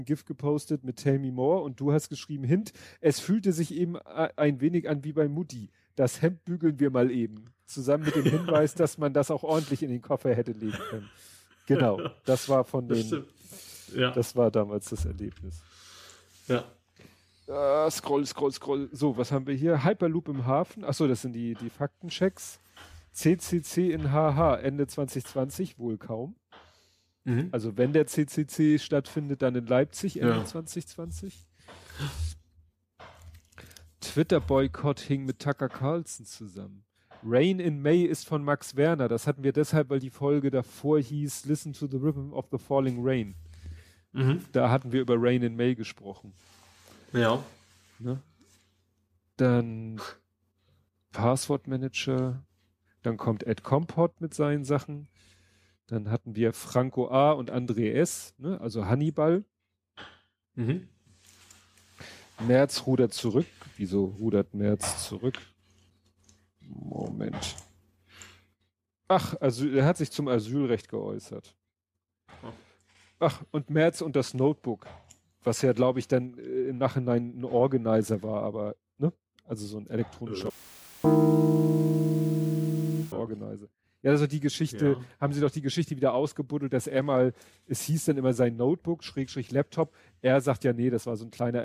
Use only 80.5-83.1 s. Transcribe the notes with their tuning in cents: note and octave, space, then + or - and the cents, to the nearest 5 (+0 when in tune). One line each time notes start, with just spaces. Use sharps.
D#3 +0 A3 -35 E4 +0